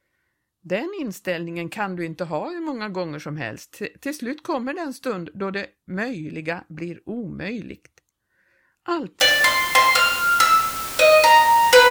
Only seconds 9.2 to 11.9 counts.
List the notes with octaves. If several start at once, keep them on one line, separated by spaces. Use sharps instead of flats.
D5
C6
C6
F6
E6
D#5
A#5
B4